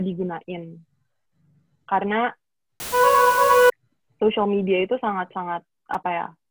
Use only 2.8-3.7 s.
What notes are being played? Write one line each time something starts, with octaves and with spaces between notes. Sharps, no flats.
B4
C#5
B4
B4
C#5
B4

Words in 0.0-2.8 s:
digunain. Karena